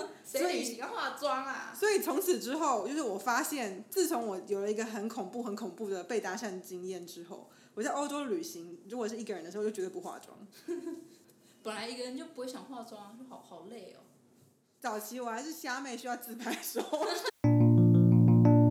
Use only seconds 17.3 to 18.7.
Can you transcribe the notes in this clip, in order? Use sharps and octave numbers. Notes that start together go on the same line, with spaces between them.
A#2 D4
A#2
F3
F3
A#2
A#2
A#2 D4